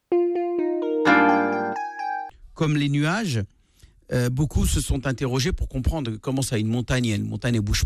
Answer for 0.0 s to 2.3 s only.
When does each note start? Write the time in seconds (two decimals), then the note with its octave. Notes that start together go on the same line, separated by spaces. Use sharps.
0.12 F4
0.35 F4
0.59 D#4
0.82 A#4
1.05 G#2 G3 A#3 D4 F4 G#5
1.29 G5
1.52 G5
1.76 G#5
1.99 G5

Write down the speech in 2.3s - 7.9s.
comme les nuages, euh, beaucoup se sont interrogés pour comprendre comment ça, une montagne, une montagne ne bouge